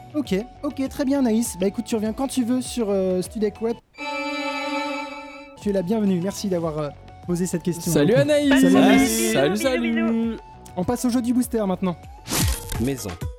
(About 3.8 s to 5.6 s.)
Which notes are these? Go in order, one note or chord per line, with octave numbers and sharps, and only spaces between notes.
C#4 D4 E6 D7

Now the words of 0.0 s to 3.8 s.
Ok, ok, très bien, Anaïs. Bah écoute, tu reviens quand tu veux sur euh, Studec Web.